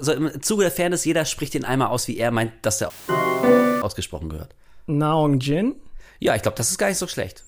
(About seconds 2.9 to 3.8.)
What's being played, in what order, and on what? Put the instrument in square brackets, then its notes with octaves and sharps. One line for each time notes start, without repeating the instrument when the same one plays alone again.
[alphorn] C3 [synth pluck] D#3 F3 F#4 [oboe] C6
[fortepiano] B3 [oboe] D5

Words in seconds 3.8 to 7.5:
ausgesprochen gehört. Naong Jin. Ja, ich glaube, das ist gar nicht so schlecht.